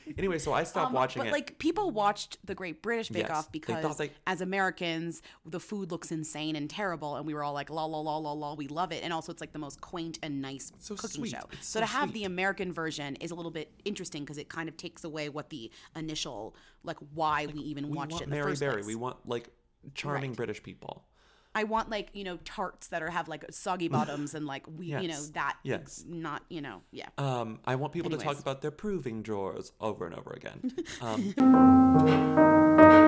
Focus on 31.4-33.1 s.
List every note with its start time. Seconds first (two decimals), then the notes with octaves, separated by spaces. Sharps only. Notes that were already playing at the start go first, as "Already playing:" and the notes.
Already playing: C4
31.54 C4
31.94 D#3
32.37 D#4
32.78 D#4